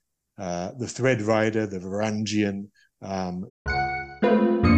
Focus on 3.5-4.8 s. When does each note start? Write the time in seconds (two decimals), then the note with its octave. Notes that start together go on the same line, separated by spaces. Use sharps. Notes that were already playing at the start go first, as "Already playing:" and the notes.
3.66 C#2 F#5 C#7
4.22 G#3 A3 C4 F4 B4
4.63 F2 F3 A#3 D4 D#6 C#7